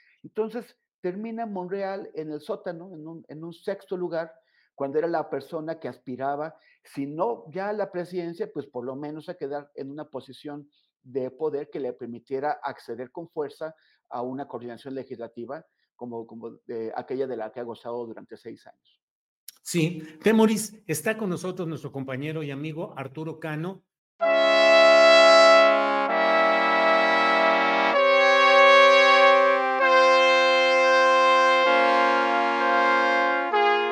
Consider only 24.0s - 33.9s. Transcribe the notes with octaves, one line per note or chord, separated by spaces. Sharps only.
G#3 C#4 F4 E5
G3 A#3 C#4 E4 E5
C4 G4 C#5
C4 F4 C5
A#3 C#4 F4
C5
A#3 F4 G#4